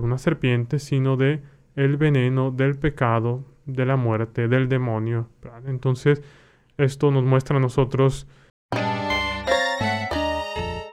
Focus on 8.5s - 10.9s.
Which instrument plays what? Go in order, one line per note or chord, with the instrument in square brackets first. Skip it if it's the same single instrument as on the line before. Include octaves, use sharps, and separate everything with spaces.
[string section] G2 D4 [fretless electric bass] A#2 C#4 [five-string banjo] G3 G#3
[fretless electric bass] C#2 [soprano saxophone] C6
[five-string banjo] C4 C#5 [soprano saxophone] F5 [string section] A#5 A6 A#6
[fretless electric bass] G#2 G#3 A3 [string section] E5 F#5 [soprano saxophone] A5
[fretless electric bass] D#2 D4 [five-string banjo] G#3 D5 [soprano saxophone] D#5 [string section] A#5
[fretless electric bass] D#1 A#1 F2 [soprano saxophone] A4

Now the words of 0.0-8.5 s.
una serpiente, sino de el veneno del pecado, de la muerte, del demonio. Entonces, esto nos muestra a nosotros,